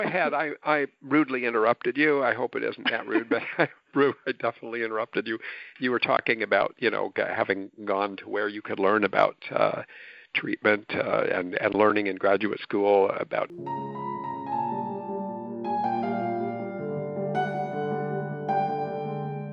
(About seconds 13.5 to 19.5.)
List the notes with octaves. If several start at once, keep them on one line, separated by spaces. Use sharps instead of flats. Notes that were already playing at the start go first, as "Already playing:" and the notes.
Already playing: F3
C#3
A#5
G#3
F3 B5
C#3
A#5
C#3
G#5
A#2 A5
G3
G3
G3
A#2
A#2
G3 G#5
A#2 G5
G3 F5
A#2
G3
G3
D3
D3
G3
G3 F#5
G3
D3
G3
G3
D3
G3 G5
D3
D3
G#3
G#3